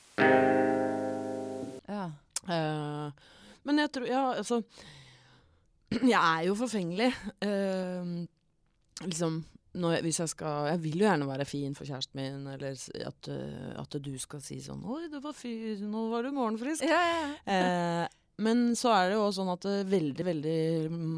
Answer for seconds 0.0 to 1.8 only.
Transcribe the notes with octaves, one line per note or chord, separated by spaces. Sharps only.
G#2 C3 D#3